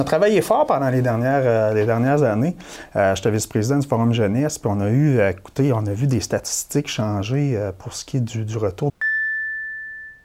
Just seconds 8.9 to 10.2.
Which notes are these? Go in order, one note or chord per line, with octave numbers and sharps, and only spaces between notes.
A6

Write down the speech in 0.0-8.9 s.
a travaillé fort pendant les dernières, euh, les dernières années. Euh, J'étais vice-président du Forum Jeunesse, puis on a eu, euh, écoutez, on a vu des statistiques changer euh, pour ce qui est du, retour